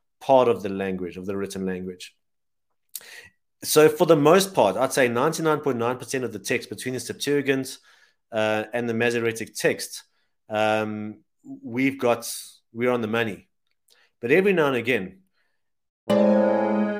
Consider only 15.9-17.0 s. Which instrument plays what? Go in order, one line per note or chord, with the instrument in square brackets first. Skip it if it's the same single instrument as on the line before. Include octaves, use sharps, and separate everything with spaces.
[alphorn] A2 [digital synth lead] G#3 [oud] C4 D5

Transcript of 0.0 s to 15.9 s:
part of the language, of the written language so for the most part, I'd say 99.9% of the text between the Septuagint uh, and the Masoretic text, um, we've got, we're on the money. But every now and again,